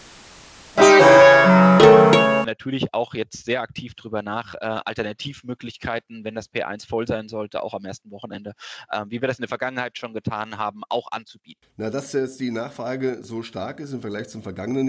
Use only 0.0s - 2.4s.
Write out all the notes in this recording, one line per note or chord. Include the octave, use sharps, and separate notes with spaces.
G3 G#3 D#4 G4 E5
C#3 E3 C#4 D#4 E4
C#5
F#3
D#3 F#3 A3 A4
C#5